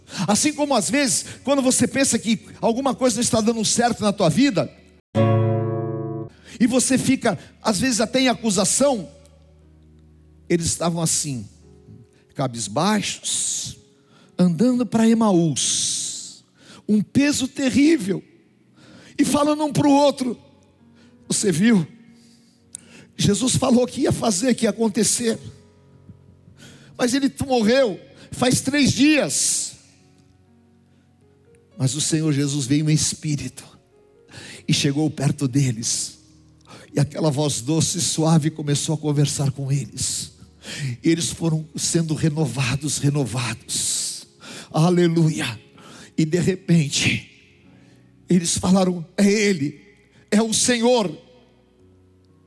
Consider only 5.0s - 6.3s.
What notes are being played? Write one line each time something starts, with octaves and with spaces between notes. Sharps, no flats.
A2 C#3 F4 C#5